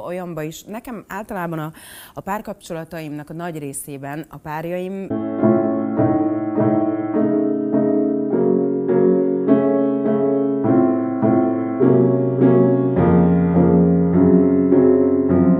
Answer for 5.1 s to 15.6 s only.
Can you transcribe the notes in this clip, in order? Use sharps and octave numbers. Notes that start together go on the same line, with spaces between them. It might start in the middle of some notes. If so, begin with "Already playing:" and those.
Already playing: A2 A3 C#4
A2 A3 C#4 F4
A2 A3 D#4
A2 A3 D#4
C#3 A3 D#4
C#3 A3 D#4
C#3 F#3 A#3
C#3 F#3 A#3
C#3 A3 C#4
C#3 A3 C#4
A2 A3 C4 F4
A2 A3 C4 F4
C3 F#3 A#3 C#4
C3 F#3 A#3 C#4
F2 C#3 F3 A#3
F2 C#3 F3 A#3
F#2 C#3 F#3 C4
F#2 C#3 F#3 C4
F#2 F3 C4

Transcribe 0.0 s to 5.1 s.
olyanba is. Nekem általában a, a párkapcsolataimnak a nagy részében a párjaim